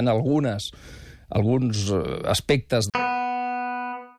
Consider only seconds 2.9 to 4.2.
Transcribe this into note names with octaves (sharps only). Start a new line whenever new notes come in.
B3